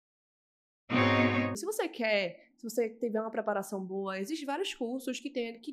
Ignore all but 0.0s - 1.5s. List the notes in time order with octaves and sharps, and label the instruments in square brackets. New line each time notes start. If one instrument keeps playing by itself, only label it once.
[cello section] G#2 B2 C4 D#4 C#5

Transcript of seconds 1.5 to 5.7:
Se você quer, se você tiver uma preparação boa, existem vários cursos que, tem, que